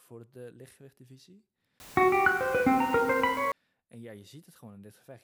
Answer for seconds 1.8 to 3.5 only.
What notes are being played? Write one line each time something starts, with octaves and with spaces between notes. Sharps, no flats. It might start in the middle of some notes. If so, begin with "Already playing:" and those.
F#4
G4
F#6
C5
B4
C4
A#5
A#4
C5
B5
C#5